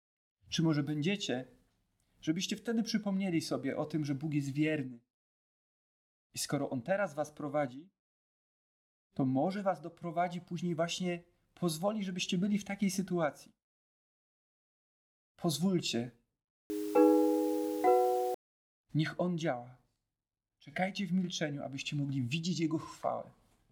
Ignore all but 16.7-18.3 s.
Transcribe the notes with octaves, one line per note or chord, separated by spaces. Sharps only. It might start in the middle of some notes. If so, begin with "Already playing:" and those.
Already playing: D#4 G#4
D#4 G#4 B4 G#5
F#4 B4 F#5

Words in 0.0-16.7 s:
Czy może będziecie? Żebyście wtedy przypomnieli sobie o tym, że Bóg jest wierny. I skoro On teraz Was prowadzi, to może Was doprowadzi później właśnie, pozwoli, żebyście byli w takiej sytuacji. Pozwólcie,